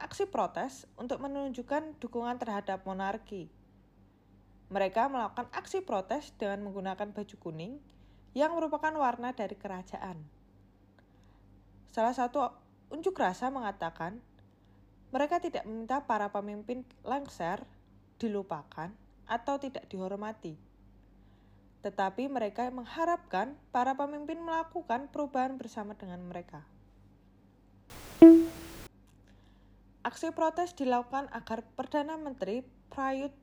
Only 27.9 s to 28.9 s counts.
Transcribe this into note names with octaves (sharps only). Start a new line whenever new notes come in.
E4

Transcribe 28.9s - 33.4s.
Aksi protes dilakukan agar Perdana Menteri Prayut